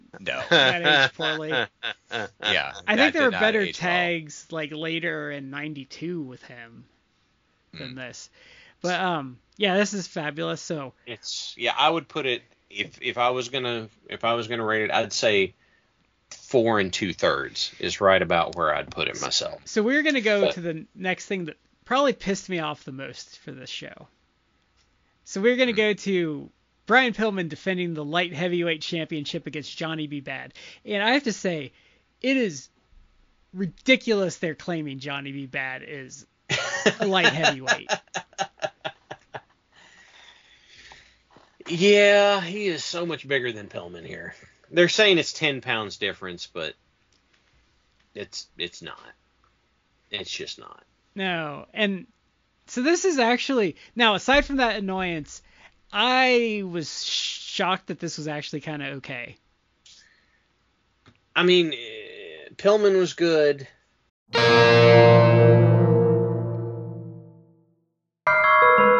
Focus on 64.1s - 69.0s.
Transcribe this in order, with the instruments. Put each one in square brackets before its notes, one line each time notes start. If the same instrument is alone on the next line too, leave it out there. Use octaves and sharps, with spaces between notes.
[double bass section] A#2 E3 F3 [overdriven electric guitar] A#4 D5
[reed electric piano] D#5 B5 D6 [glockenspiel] F6 G6 C7
[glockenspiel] C#6 E6 G#6
[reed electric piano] B4 [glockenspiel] E6
[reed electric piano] G#3 B4 [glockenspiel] B5